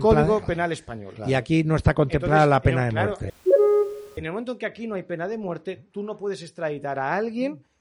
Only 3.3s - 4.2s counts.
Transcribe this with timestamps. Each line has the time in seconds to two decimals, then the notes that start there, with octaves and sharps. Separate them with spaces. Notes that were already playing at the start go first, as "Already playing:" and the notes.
3.45 F#4
3.51 C#5
3.57 G#4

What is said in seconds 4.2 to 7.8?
En el momento en que aquí no hay pena de muerte, tú no puedes extraditar a alguien